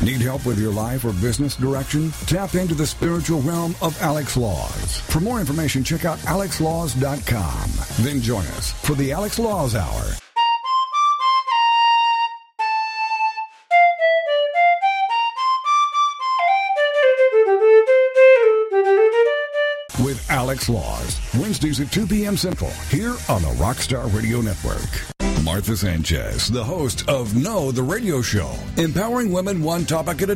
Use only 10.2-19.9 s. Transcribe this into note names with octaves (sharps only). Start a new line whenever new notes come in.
A#5
C6
D6
C6
C6
A#5
A5
F5
E5
D5
F5
G5
A#5
C6
D6
D6
C6
F5
G5
D5
D5
C5
C5
A4
G4
A4
C5
C5
A#4
A4
G4
G4
A4
A#4
D5
D5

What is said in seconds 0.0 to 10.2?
Need help with your life or business direction? Tap into the spiritual realm of Alex Laws. For more information, check out alexlaws.com. Then join us for the Alex Laws Hour